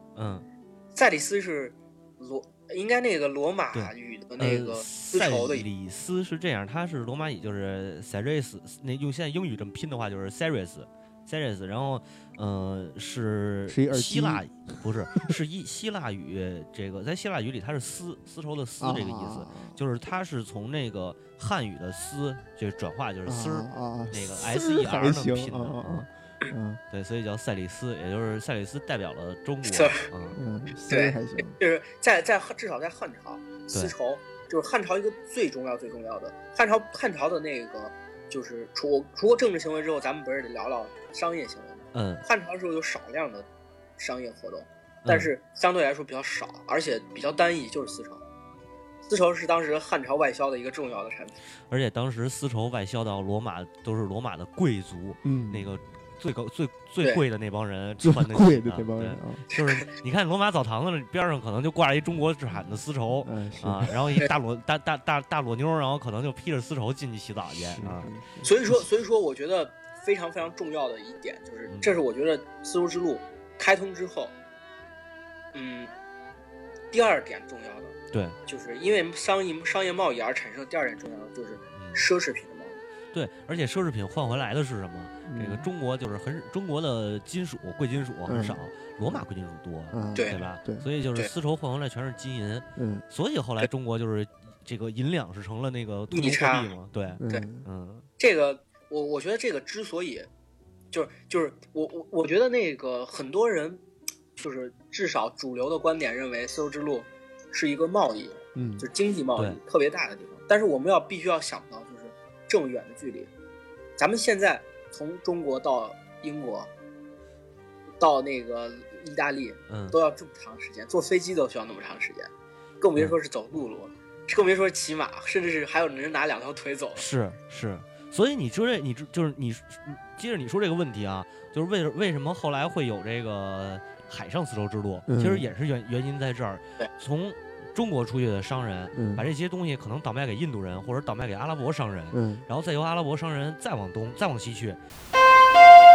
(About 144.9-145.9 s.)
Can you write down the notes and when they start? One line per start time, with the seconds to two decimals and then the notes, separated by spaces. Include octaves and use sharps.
145.13 C5
145.54 F5